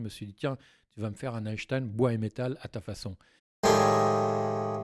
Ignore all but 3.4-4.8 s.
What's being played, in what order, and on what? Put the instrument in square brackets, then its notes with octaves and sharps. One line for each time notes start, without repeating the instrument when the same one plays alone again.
[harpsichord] A2 D#3 F3 G3 G#3 C5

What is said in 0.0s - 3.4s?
Je me suis dit, tiens, tu vas me faire un Einstein bois et métal à ta façon.